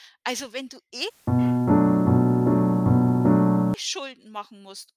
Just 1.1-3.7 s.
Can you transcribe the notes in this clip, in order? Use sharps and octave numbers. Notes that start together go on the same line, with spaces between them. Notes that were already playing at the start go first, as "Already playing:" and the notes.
B2
F#3 A3 D4
B2
F#3 A3 D4
B2
F#3 A3 D4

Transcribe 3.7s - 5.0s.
Schulden machen musst,